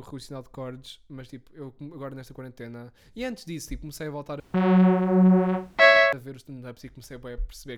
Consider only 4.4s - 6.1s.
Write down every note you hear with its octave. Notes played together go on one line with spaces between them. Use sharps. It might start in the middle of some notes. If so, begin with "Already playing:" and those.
F#3
C#5 E5